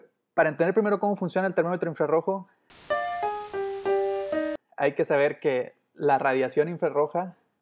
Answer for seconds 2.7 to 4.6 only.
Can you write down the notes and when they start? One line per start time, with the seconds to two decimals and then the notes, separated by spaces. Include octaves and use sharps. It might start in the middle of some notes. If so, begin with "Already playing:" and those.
2.90 D5 F5
3.23 G#4
3.53 G4
3.85 G4 D5
4.32 D#4